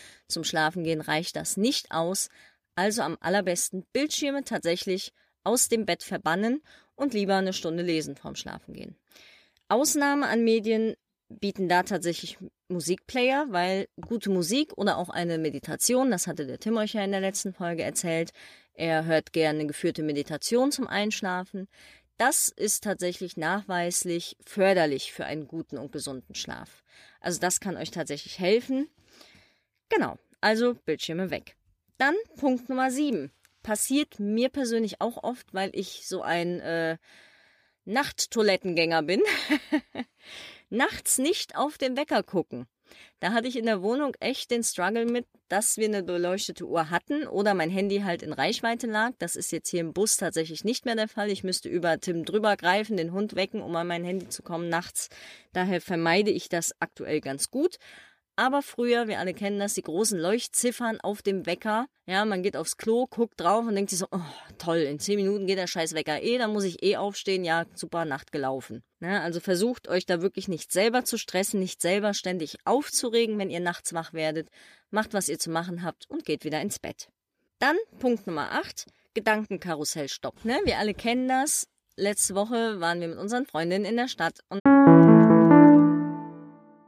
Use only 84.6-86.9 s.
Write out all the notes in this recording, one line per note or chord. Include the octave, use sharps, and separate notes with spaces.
C#4
E3
A3
E3
D4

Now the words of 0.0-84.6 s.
zum Schlafengehen reicht das nicht aus. Also am allerbesten Bildschirme tatsächlich aus dem Bett verbannen und lieber eine Stunde lesen vorm Schlafengehen. Ausnahme an Medien bieten da tatsächlich Musikplayer, weil gute Musik oder auch eine Meditation, das hatte der Tim euch ja in der letzten Folge erzählt, er hört gerne geführte Meditation zum Einschlafen. Das ist tatsächlich nachweislich förderlich für einen guten und gesunden Schlaf. Also das kann euch tatsächlich helfen. Genau, also Bildschirme weg. Dann Punkt Nummer sieben. Passiert mir persönlich auch oft, weil ich so ein äh, Nachttoilettengänger bin. Nachts nicht auf den Wecker gucken. Da hatte ich in der Wohnung echt den Struggle mit, dass wir eine beleuchtete Uhr hatten oder mein Handy halt in Reichweite lag. Das ist jetzt hier im Bus tatsächlich nicht mehr der Fall. Ich müsste über Tim drüber greifen, den Hund wecken, um an mein Handy zu kommen nachts. Daher vermeide ich das aktuell ganz gut. Aber früher, wir alle kennen das, die großen Leuchtziffern auf dem Wecker. Ja, man geht aufs Klo, guckt drauf und denkt sich so, oh, toll, in zehn Minuten geht der scheiß Wecker eh, dann muss ich eh aufstehen. Ja, super, Nacht gelaufen. Ja, also versucht euch da wirklich nicht selber zu stressen, nicht selber ständig aufzuregen, wenn ihr nachts wach werdet. Macht, was ihr zu machen habt und geht wieder ins Bett. Dann Punkt Nummer 8, Gedankenkarussell stopp. Ne? Wir alle kennen das letzte Woche waren wir mit unseren Freundinnen in der Stadt und